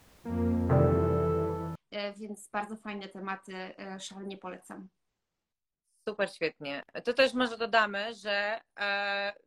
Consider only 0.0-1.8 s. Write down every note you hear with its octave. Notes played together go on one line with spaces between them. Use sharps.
F2 A#3
C3 D#3 E3 G3 A4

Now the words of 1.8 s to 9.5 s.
więc bardzo fajne tematy, szalenie polecam. Super, świetnie. To też może dodamy, że e,